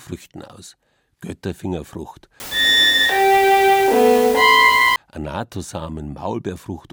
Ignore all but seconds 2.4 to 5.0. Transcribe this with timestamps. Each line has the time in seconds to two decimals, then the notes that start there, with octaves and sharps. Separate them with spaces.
2.54 A6 A#6
3.12 G4
3.90 A3 B3
4.37 B5 C6